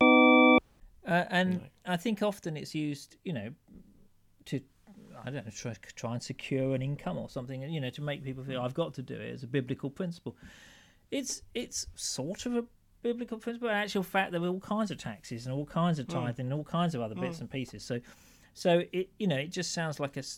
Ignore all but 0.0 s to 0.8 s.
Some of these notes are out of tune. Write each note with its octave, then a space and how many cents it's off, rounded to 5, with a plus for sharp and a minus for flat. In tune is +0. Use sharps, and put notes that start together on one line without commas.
B3 +35 D#4 +0 D6 -20